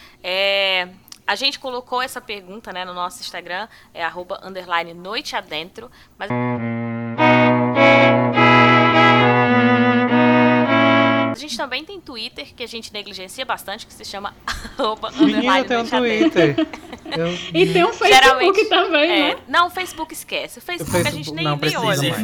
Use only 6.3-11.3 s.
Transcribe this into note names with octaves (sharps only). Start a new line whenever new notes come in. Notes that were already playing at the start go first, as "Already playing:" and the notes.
Already playing: B2
A#2
B2 B3 D#4
B2 C#4 E4
B2 E4 G#4
B2 E4 G#4
B3
A#2
B2 B3 D#4
A#2 C#4 E4